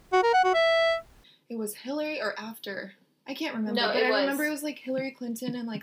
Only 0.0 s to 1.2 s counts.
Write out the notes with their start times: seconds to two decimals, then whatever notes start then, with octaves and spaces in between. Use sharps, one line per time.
0.13 F#4
0.23 A#4
0.34 F#5
0.44 F#4
0.54 E5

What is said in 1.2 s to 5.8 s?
it was Hillary or after. I can't remember, No, but I was- remember it was like Hillary Clinton and like